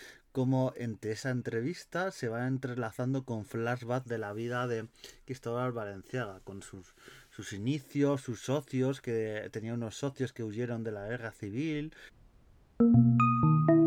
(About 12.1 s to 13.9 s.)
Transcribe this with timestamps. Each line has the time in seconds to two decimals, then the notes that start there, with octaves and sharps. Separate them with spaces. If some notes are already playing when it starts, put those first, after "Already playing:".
12.80 A#3
12.94 B2
13.20 D#6
13.43 D#3
13.68 E4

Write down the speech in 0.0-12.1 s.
como entre esa entrevista se va entrelazando con flashbacks de la vida de Cristóbal Valenciaga, con sus sus inicios, sus socios, que tenía unos socios que huyeron de la guerra civil,